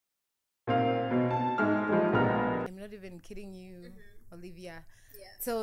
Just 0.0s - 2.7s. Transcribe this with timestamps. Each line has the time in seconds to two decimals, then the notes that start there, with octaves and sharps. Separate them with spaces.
0.67 A#2 C4 F5
1.11 B2
1.31 A5
1.58 G#2 G#3 E5 F6
1.89 F3 G3 G#3
2.13 A#1 G3 G#3 B3 A#5 F6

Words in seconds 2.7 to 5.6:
i'm not even kidding you olivia Yeah. so